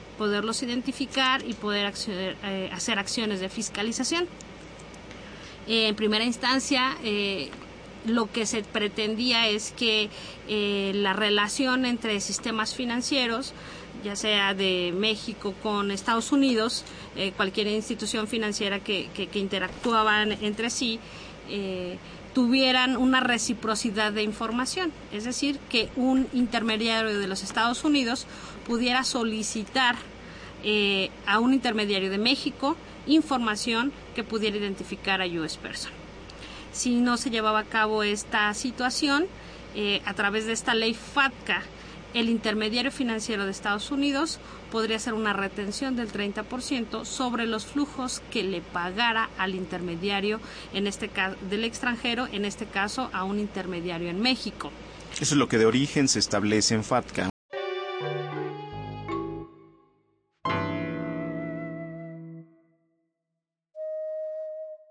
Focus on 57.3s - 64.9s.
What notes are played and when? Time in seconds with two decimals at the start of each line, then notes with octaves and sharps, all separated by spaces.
57.53 F#4 G4 C#5 D5 D6
58.00 D3 A#4
58.32 D#4 G#4 A4
58.72 G#1
59.08 E4 G4 C#6
60.45 A#1 G2 E3 C#4 E5 C6
63.76 D#5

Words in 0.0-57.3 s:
poderlos identificar y poder hacer acciones de fiscalización. en primera instancia, lo que se pretendía es que la relación entre sistemas financieros ya sea de México con Estados Unidos, eh, cualquier institución financiera que, interactuaban entre sí, eh, tuvieran una reciprocidad de información, es decir, que un intermediario de los Estados Unidos pudiera solicitar eh, a un intermediario de México información que pudiera identificar a US Person. Si no se llevaba a cabo esta situación, a través de esta ley FATCA, el intermediario financiero de Estados Unidos podría hacer una retención del 30% sobre los flujos que le pagara al intermediario en este caso del extranjero, en este caso a un intermediario en México. Eso es lo que de origen se establece en FATCA,